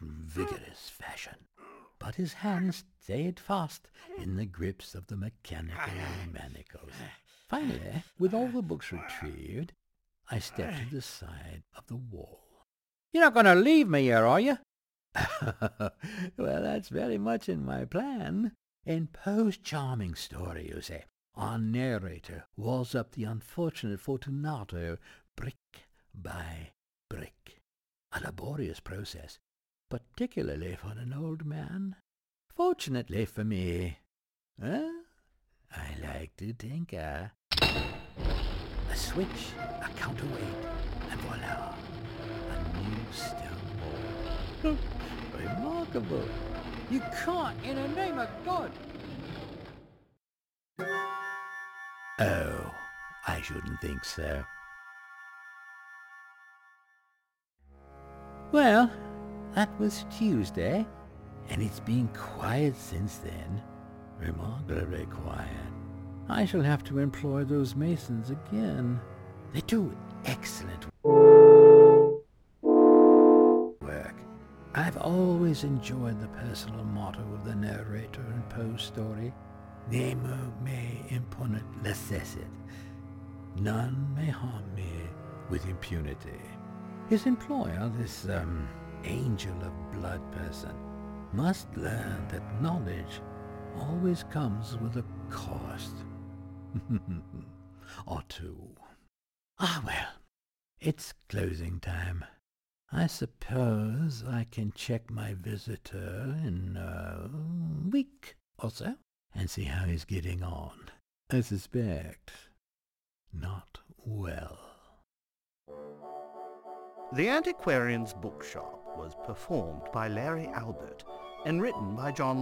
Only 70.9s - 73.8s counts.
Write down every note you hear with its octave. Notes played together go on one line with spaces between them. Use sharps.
C#3 E3 A4
B3 D#4 F4 A4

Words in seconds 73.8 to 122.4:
work. I've always enjoyed the personal motto of the narrator in Poe's story. Nemo me impune lacessit. None may harm me with impunity. His employer, this, um, angel of blood person, must learn that knowledge always comes with a cost. or two. Ah, well, it's closing time. I suppose I can check my visitor in a week or so and see how he's getting on. I suspect not well. The Antiquarian's Bookshop was performed by Larry Albert and written by John